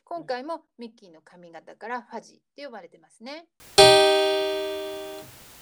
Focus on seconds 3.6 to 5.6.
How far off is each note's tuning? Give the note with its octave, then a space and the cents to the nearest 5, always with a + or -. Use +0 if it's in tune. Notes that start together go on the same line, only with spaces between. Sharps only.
D#4 +0 G4 +0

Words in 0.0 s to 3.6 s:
今回もミッキーの髪型からファジーって呼ばれてますね。